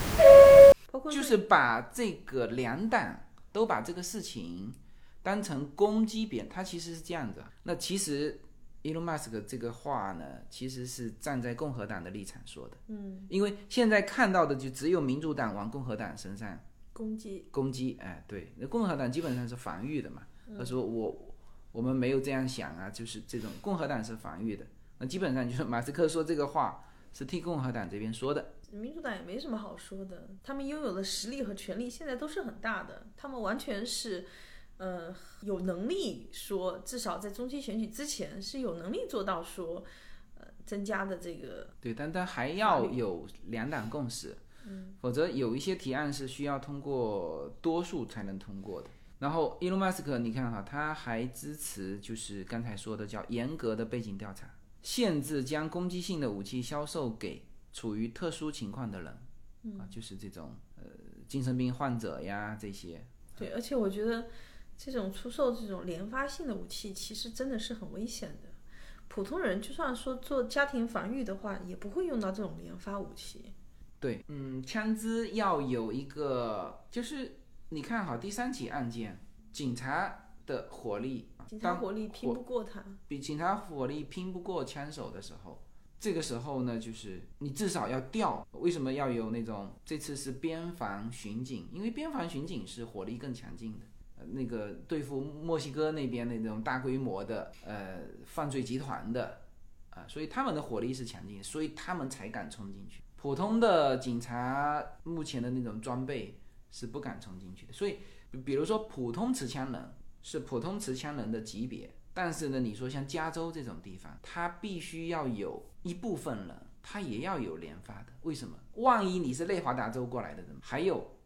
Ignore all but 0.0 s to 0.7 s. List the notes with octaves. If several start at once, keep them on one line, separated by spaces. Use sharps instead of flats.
E5
C#5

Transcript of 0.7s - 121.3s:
就是把这个两党都把这个事情当成攻击别人，他其实是这样子啊。那其实 Elon Musk 这个话呢，其实是站在共和党的立场说的。嗯，因为现在看到的就只有民主党往共和党身上攻击。攻击，哎，对，那共和党基本上是防御的嘛。他说我我们没有这样想啊，就是这种共和党是防御的。那基本上就是 马斯克说这个话是替共和党这边说的。民主党也没什么好说的，他们拥有的实力和权力现在都是很大的，他们完全是，呃，有能力说，至少在中期选举之前是有能力做到说，呃，增加的这个对，但但还要有两党共识，嗯，否则有一些提案是需要通过多数才能通过的。然后，伊隆马斯克，你看哈，他还支持就是刚才说的叫严格的背景调查，限制将攻击性的武器销售给处于特殊情况的人，啊，就是这种呃精神病患者呀这些。对，而且我觉得这种出售这种连发性的武器，其实真的是很危险的。普通人就算说做家庭防御的话，也不会用到这种连发武器。对，嗯，枪支要有一个，就是你看好第三起案件，警察的火力，警察火力拼不过他，比警察火力拼不过枪手的时候，这个时候呢，就是你至少要调。为什么要有那种？这次是边防巡警，因为边防巡警是火力更强劲的。那个对付墨西哥那边那种大规模的呃犯罪集团的啊、所以他们的火力是强劲，所以他们才敢冲进去。普通的警察目前的那种装备是不敢冲进去的。所以，比比如说普通持枪人是普通持枪人的级别，但是呢，你说像加州这种地方，他必须要有一部分人，他也要有连发的。为什么？万一你是内华达州过来的人，还有，